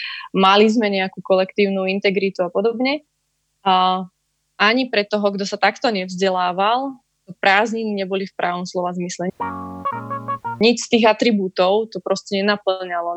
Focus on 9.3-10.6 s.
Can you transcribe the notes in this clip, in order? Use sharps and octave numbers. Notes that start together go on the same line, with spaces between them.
F#2 F#3 A#3 C#4 A#4
C#5
A#2 G#3 C#4 A#4
C#5
C#5
A#2 A#4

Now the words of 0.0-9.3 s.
Mali sme nejakú kolektívnu integritu a podobne. A ani pre toho, kto sa takto nevzdelával, prázdniny neboli v pravom slova zmysle.